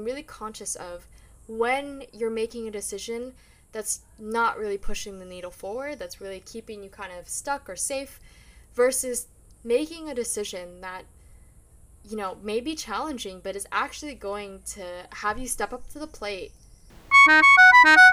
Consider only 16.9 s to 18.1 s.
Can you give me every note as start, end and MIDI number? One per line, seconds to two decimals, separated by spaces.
17.13 17.26 85
17.28 17.38 63
17.42 17.53 85
17.58 17.68 78
17.72 17.82 83
17.85 17.93 63
17.97 18.08 78